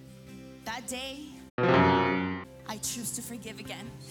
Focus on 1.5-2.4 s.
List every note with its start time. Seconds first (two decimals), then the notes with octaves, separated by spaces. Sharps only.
1.58 B2
1.63 F3
1.68 C3
1.74 F#2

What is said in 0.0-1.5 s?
That day,